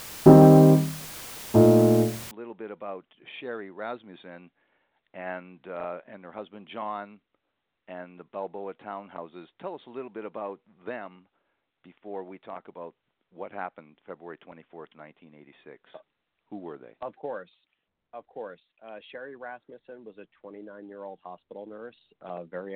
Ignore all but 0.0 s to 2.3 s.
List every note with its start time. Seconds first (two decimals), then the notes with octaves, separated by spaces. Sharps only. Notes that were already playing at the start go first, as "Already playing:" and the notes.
0.26 D#3 G3 C4 D#4
1.54 A#2 A3 D#4